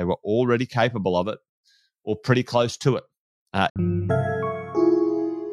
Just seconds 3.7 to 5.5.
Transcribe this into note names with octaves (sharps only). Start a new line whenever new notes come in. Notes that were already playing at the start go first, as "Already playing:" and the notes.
G2 F3
C3 A4 E5 F5 G#6
C#6
E4 F4 G#4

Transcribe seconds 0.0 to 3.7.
were already capable of it or pretty close to it. Uh,